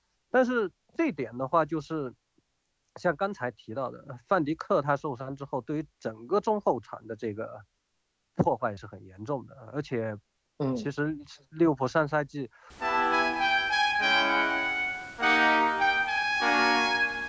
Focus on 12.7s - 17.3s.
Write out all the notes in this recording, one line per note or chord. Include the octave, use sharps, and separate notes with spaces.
B3 E4 G4 A5
G#5
G5
G#5
G#3 C#4 E4 G5
F#5
A#3 D#4 G4 F#5
G5
G#5
A#3 D4 F#4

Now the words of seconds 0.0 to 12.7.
但是这点的话，就是像刚才提到的，范迪克他受伤之后，对于整个中后场的这个破坏是很严重的。而且，嗯，其实利物浦上赛季，